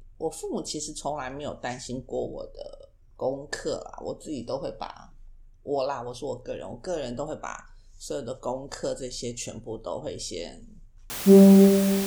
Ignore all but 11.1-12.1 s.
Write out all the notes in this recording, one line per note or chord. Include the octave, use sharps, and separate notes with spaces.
G3